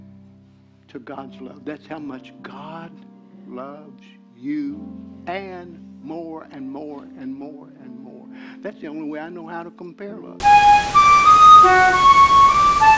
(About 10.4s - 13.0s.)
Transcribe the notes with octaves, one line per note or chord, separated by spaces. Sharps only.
G#5
D6
D#6
F#4
C#6
C#6
D6
A5